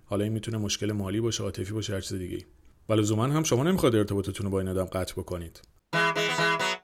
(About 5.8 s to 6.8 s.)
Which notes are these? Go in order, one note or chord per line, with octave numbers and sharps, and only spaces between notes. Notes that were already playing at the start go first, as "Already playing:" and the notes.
E3 G#3
E3 G#3
B3
E3 G#3
F#3 B3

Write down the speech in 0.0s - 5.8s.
حالا این می‌تونه مشکل مالی باشه عاطفی باشه هر چیز دیگه و لزوما هم شما نمی‌خواد ارتباطتون رو با این آدم قطع بکنید.